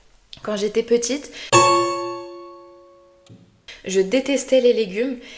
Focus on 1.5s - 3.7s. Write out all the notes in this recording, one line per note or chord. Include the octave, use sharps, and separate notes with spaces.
F4 C#5 A5 A#5 C#6